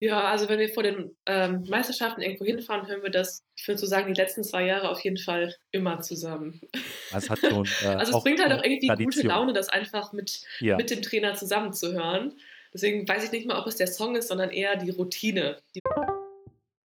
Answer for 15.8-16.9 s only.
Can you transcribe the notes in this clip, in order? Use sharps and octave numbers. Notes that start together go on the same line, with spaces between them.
C5
D#5
D4
G5
G4